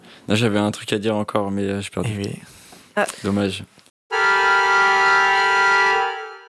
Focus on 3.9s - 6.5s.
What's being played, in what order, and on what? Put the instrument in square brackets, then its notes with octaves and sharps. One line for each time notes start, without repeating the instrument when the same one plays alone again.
[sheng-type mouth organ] G4 A4 A#4 G#5 B5 F6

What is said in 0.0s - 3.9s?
Là, j'avais un truc à dire encore, mais euh, j'ai perdu. Et oui. Dommage.